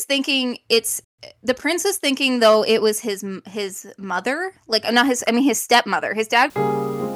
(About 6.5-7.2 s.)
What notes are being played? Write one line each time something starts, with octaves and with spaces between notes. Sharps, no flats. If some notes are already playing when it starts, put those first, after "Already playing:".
C#3 G3 A#3 G#4
G#3 C4 F4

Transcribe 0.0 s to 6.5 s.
thinking it's the prince was thinking though it was his his mother, like not his. I mean his stepmother. His dad